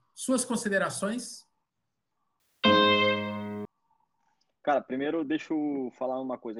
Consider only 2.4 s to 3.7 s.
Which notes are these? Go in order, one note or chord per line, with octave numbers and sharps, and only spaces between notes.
G#2 C5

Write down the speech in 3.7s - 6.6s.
Cara, primeiro deixa eu falar uma coisa.